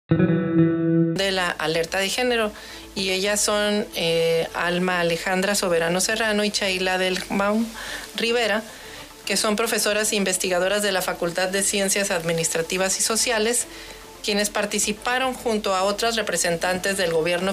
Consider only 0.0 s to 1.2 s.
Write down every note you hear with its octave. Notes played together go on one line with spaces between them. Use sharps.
E3
F#3
E3
E3